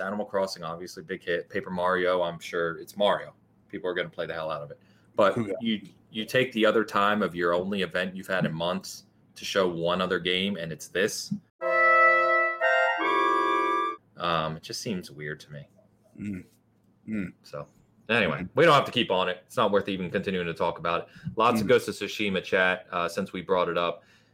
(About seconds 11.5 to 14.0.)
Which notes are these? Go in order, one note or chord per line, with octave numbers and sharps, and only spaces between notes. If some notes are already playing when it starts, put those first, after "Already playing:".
F3 F4 D#5 E5
C5 E5 F5 G5 A5 A#5
F2 E4 G4 C#5 C#6 D6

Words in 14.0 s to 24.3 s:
Um, it just seems weird to me. Mm. So anyway, we don't have to keep on it. It's not worth even continuing to talk about it. Lots of Ghost of Tsushima chat uh, since we brought it up.